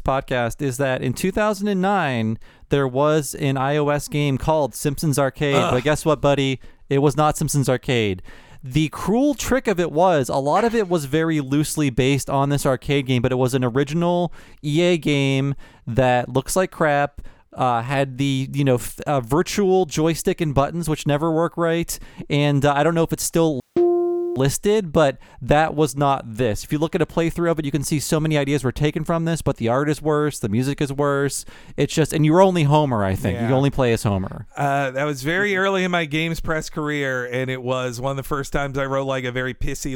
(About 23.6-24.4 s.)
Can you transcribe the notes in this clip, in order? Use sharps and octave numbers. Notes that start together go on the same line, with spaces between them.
F4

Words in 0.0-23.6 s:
podcast is that in 2009 there was an iOS game called Simpsons Arcade. But guess what, buddy? It was not Simpsons Arcade. The cruel trick of it was a lot of it was very loosely based on this arcade game, but it was an original EA game that looks like crap uh, had the you know f- uh, virtual joystick and buttons which never work right and uh, i don't know if it's still